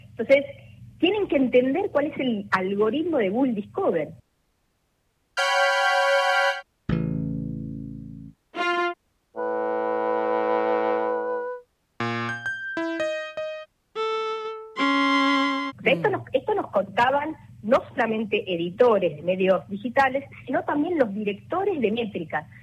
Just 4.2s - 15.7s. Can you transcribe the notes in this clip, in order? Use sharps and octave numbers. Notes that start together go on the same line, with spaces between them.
C#5 F#5 G5 B5 F6 G6
A1 C#3 E3
F4
A2 B4
A#2
G6
G6
E4
D#5
D#5
A4
C#4 C6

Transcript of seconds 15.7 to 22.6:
esto, mm. nos, esto nos contaban no solamente editores de medios digitales, sino también los directores de métricas.